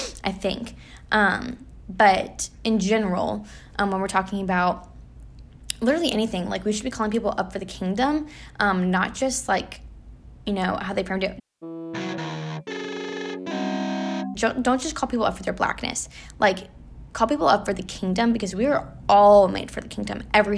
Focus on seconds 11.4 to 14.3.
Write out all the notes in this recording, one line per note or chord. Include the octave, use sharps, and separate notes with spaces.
E3
C2 F#3
D#2
F#2 G#4 A4
G3 C4 E4 D#5 F#5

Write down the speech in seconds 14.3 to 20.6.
Don't just call people up for their blackness. Like, call people up for the kingdom because we are all made for the kingdom, every